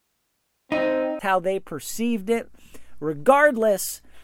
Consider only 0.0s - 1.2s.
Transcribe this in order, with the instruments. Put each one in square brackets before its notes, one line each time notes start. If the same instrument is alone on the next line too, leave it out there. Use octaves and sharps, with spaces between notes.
[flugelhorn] C4 [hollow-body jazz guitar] D#4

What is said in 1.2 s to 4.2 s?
how they perceived it. Regardless,